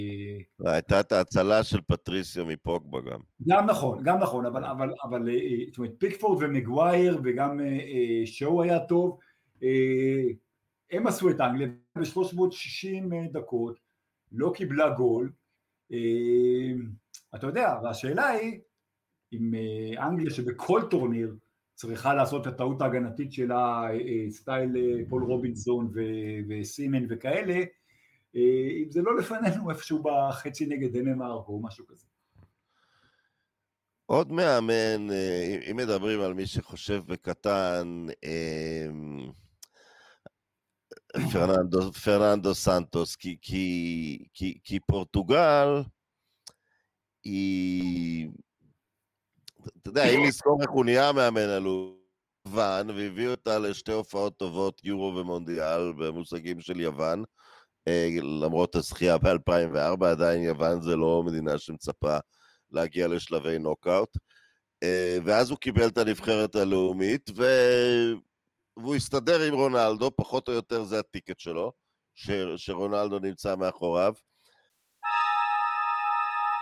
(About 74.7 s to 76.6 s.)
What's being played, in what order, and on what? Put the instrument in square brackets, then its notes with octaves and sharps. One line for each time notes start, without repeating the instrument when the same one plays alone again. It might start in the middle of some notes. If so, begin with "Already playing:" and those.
[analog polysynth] G#5 A#5 D#6 E6 A6 E7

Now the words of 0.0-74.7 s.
אה, הייתה את ההצלה של פטריסיו מפוגבה גם. גם נכון, גם נכון, אבל, אבל, אבל זאת אומרת, פיקפורד ומגווייר וגם שואו היה טוב, הם עשו את אנגליה ב-360 דקות, לא קיבלה גול, אתה יודע, והשאלה היא, אם אנגליה שבכל טורניר צריכה לעשות את הטעות ההגנתית שלה, סטייל פול רובינסון וסימן וכאלה, אם זה לא לפנינו איפשהו בחצי נגד דנמרק או משהו כזה. עוד מאמן, אם מדברים על מי שחושב בקטן, פרננדו, פרננדו סנטוס, כי, כי, כי, כי פורטוגל היא... אתה יודע, אם נזכור איך הוא נהיה מאמן על יוון, והביא אותה לשתי הופעות טובות, יורו ומונדיאל, במושגים של יוון, למרות הזכייה ב-2004, עדיין יוון זה לא מדינה שמצפה להגיע לשלבי נוקאוט. ואז הוא קיבל את הנבחרת הלאומית, ו... והוא הסתדר עם רונלדו, פחות או יותר זה הטיקט שלו, ש, שרונלדו נמצא מאחוריו,